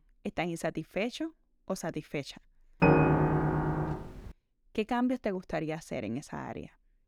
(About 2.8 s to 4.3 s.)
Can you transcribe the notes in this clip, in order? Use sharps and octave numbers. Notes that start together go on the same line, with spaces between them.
D1 G#1 D#3 C#4 D#7